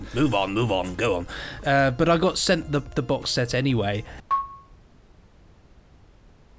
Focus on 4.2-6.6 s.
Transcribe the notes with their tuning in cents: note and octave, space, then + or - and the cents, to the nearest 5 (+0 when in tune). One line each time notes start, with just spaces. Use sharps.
C#6 -15